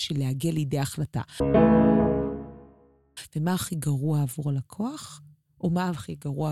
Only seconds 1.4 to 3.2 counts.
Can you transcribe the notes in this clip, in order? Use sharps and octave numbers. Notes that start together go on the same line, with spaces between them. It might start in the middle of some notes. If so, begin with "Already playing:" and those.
Already playing: C#2
E3 A3
C#3
C#2